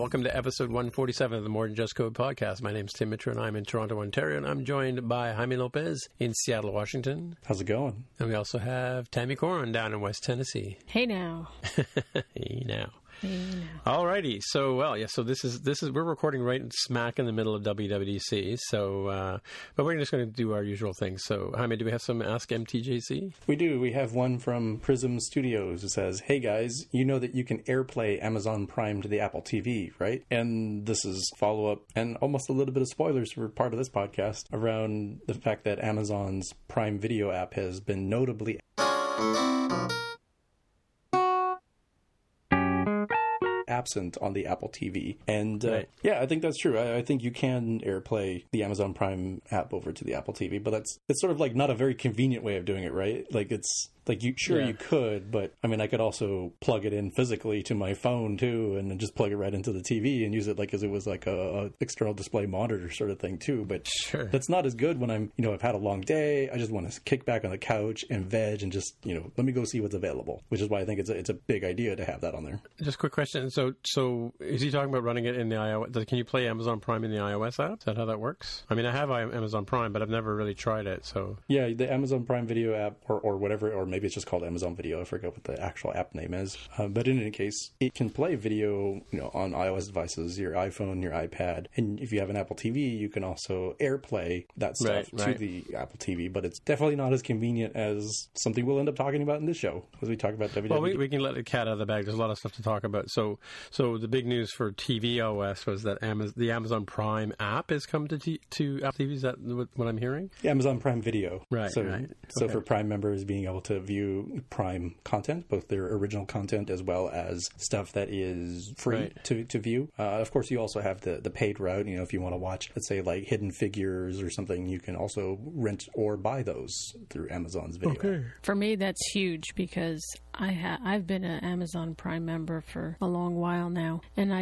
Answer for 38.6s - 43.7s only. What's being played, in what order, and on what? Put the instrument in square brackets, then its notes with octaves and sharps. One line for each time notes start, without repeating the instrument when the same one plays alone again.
[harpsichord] G#3 C#4 D4 F4 F#4 G#4
A2 A3
C4 E4 F#4 D5
B1 F3
A#4
[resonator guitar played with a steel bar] F#4
[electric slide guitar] F#2 C#4 G4
G#3
A#4 G5 A5
F#4 A#4 A#5